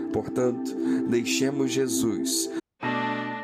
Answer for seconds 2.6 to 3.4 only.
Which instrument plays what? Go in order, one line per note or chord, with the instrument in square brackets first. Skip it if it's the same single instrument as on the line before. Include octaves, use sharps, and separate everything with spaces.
[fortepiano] B2 [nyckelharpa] A3 [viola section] D4 [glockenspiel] A5 A#6